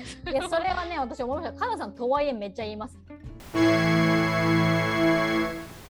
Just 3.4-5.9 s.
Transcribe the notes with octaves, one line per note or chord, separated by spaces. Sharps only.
A2 E3 E4 C#6 G#6 C7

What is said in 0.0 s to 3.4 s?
いやそれはね私思いました。かなさんとはいえめっちゃ言います。